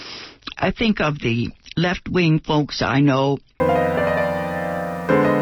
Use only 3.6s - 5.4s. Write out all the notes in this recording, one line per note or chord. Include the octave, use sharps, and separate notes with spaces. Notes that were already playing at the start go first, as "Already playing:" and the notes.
Already playing: F2 D#3 B3 B4 C5
F5
D#5
D5
D#5
D5
D3 G#3 B3 C5
D#5